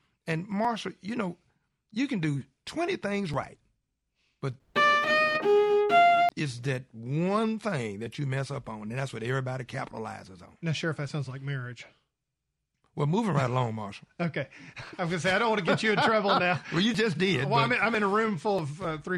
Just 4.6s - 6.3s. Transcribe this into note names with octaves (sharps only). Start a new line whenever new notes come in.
D5
D#5
G#4
F5